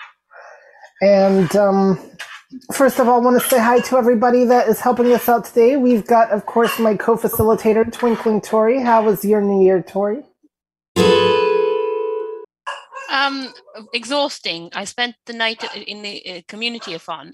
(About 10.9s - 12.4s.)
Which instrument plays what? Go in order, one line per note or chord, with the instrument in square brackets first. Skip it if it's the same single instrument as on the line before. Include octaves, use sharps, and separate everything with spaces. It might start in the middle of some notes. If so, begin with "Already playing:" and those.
[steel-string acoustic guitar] F4 G#4 A4 B4